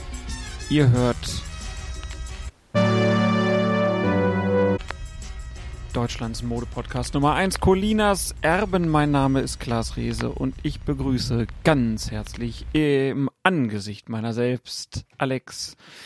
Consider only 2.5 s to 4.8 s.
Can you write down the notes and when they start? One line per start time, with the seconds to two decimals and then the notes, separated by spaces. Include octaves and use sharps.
2.74 A2 F#3 D5
3.38 D5
4.03 G2 F#3 B4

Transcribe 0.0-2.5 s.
Ihr hört